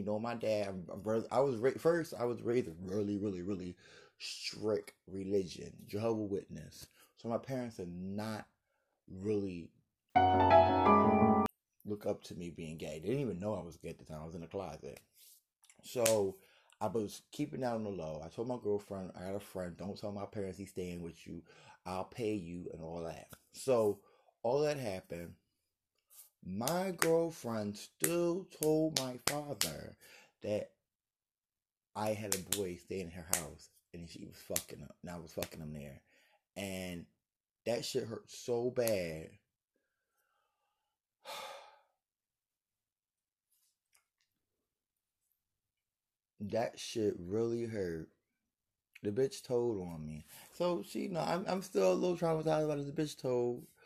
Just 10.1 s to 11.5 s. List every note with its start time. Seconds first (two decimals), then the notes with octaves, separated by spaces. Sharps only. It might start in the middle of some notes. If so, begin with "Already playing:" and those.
10.15 F#2 F#5
10.33 F#2
10.40 A5
10.50 F#2 E5 G#5
10.69 F#2
10.85 G#3 B5 D6
11.03 A2
11.21 A2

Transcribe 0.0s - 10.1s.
You know, my dad. I'm, I'm, I was ra- first. I was raised really, really, really strict religion, Jehovah Witness. So my parents did not really